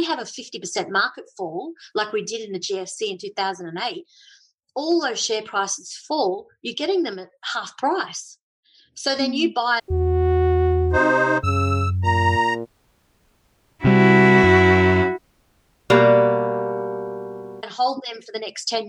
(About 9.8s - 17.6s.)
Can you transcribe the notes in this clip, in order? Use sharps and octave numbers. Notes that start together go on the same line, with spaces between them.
E2 F#4
C3 D#4 C5
F#2 C#3 E6
A#2 A#5
C3 G3 E4 F#4
F#2
B2 G3 A#3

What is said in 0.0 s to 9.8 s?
have a 50% market fall, like we did in the GFC in 2008, all those share prices fall, you're getting them at half price. So then you mm. buy